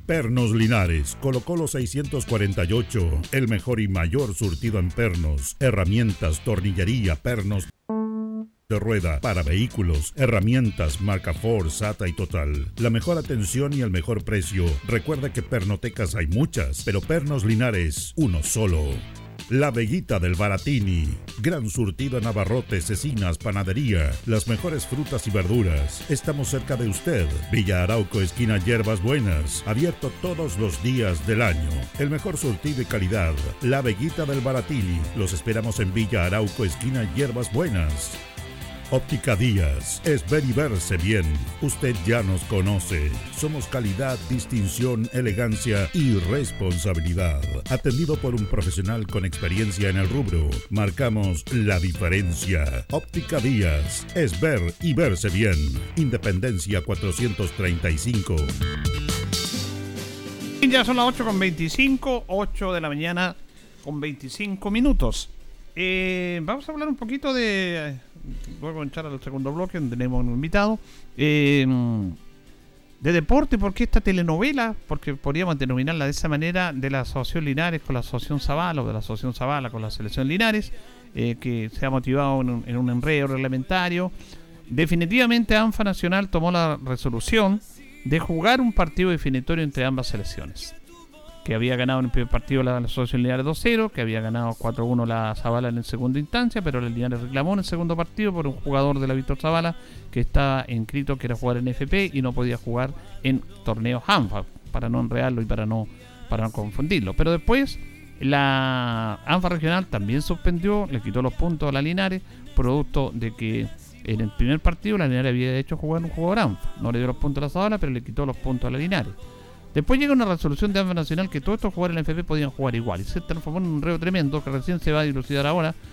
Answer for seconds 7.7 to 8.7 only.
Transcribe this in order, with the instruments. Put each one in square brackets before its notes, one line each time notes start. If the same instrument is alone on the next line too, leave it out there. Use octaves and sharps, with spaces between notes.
[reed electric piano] A3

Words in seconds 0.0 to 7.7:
Pernos Linares, colocó los 648, el mejor y mayor surtido en pernos, herramientas, tornillería, pernos